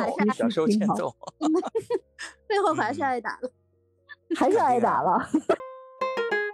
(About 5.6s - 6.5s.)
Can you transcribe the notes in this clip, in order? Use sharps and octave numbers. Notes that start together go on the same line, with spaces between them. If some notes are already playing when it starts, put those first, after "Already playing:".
Already playing: C5
C5
A#4
G#4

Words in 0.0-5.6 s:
小时候实挺好，欠揍。最后还是挨打了。还是挨打了。